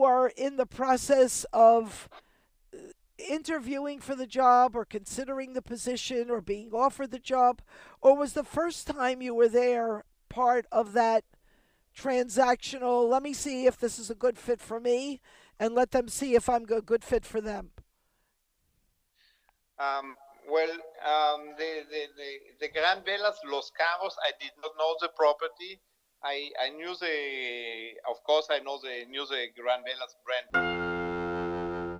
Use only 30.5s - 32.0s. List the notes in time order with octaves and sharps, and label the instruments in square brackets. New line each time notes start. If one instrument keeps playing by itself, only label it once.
[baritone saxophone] F2 [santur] F5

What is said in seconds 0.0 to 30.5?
are in the process of interviewing for the job or considering the position or being offered the job? Or was the first time you were there part of that transactional, let me see if this is a good fit for me and let them see if I'm a good fit for them? Um, well, um, the, the, the, the Gran Velas Los Cabos, I did not know the property. I, I knew the, of course, I know the knew the Gran Velas brand